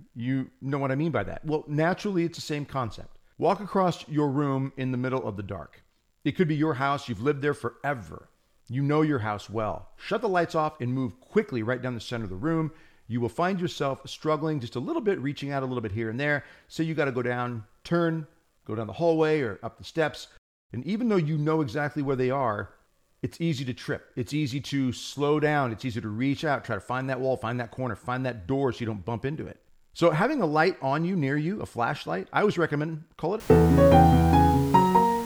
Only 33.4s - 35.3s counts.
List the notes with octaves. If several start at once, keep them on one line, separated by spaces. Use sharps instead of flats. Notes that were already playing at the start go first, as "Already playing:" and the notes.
E2 A4
C#3
C#5
E2 G5
E2
C#3 G#5
C#3
F#3 A#5
A#3 A#5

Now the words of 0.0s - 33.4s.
You know what I mean by that? Well, naturally, it's the same concept. Walk across your room in the middle of the dark. It could be your house, you've lived there forever. You know your house well. Shut the lights off and move quickly right down the center of the room. You will find yourself struggling just a little bit, reaching out a little bit here and there. So you got to go down, turn, go down the hallway or up the steps. And even though you know exactly where they are, it's easy to trip. It's easy to slow down. It's easy to reach out, try to find that wall, find that corner, find that door so you don't bump into it. So having a light on you, near you, a flashlight, I always recommend call it